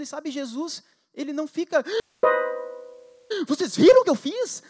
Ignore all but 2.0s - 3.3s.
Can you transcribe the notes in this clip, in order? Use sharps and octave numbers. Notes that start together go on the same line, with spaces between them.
B4 C5 D#5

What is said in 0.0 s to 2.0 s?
E sabe, Jesus, ele não fica,